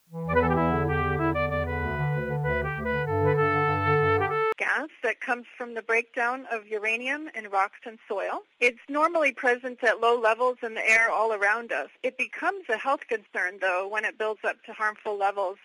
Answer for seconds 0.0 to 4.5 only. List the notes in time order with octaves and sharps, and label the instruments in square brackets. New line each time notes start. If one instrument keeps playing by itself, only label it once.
[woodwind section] E3
E2 D5
B4
E3 A4
G4
E2 E4
D3
E2 G4
D3
E2 E4
D3 D5
E2 D5
D3 B4
D2
D3
D2
D3
D2 B4
D3
G4
D2
B4
D3
G2 A4
D3 B4
G2 A4
D3
G2
D3
G2
D3
G4
A4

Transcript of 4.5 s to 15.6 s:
gas that comes from the breakdown of uranium in rocks and soil. It's normally present at low levels in the air all around us. It becomes a health concern, though, when it builds up to harmful levels